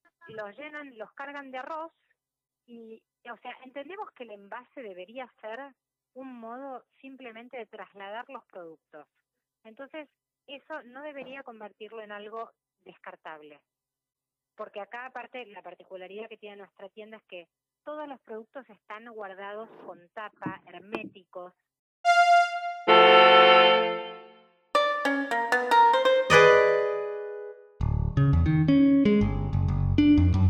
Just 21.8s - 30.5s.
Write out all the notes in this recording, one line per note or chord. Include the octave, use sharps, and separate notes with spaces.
F5
F3 A3 F#4 A4
D5
C#4
A#3
B3
A#4
C5
C5
G#4 B4 D5 D#5
D1
C#3
E2
D#3
C#4
G#3
G1
F#1
F#1
D4
F2
F#2